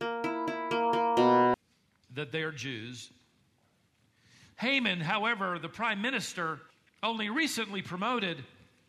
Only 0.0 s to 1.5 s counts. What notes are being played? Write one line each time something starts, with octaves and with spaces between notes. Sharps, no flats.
A#3
E4
E4
A#3
A#3
B2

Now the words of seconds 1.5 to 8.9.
that they are Jews. Haman, however, the prime minister, only recently promoted,